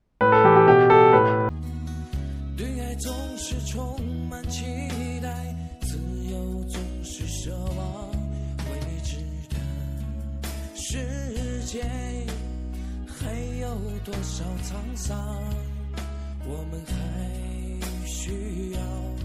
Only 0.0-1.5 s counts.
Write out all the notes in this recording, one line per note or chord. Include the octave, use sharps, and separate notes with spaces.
A2 B4
A4
E3 G4
G4
B2 G4
A4
A2 B4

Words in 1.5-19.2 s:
对爱总是充满期待，自由总是奢望。未知的世界还有多少沧桑？我们还需要